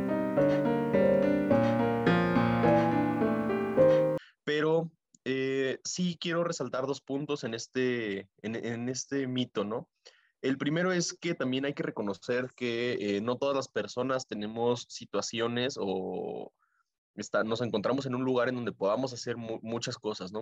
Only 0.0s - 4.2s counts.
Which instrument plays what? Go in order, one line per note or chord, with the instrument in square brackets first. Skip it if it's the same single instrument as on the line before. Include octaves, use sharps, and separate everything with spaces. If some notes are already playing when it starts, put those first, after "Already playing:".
Already playing: [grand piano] B2 G3 C4
D#4
[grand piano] D3 [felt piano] C#5
[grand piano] A#3
[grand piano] G3 [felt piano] C#5
[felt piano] C5
C#5
[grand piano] D4
[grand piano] A#2 [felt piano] C#5
[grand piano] A#3
F3
A#2
[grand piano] E3 [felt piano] D5
[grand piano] D4
A3
G4
[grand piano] D#3 [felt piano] C5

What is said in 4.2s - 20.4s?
Pero eh, sí quiero resaltar dos puntos en este, en, este mito, ¿no? El primero es que también hay que reconocer que eh, no todas las personas tenemos situaciones o está, nos encontramos en un lugar en donde podamos hacer muchas cosas, ¿no?